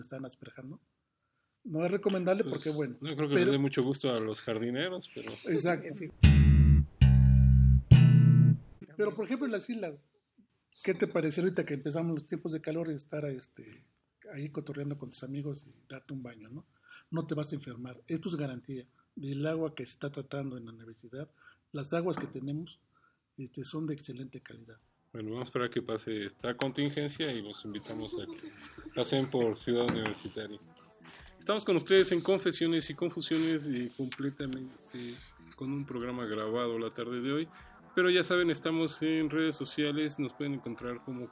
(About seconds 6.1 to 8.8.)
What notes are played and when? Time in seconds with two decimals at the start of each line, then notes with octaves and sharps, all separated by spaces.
6.23 D2 C#3 E3 G#3
7.01 C2
7.91 B2 D#3 E3 A3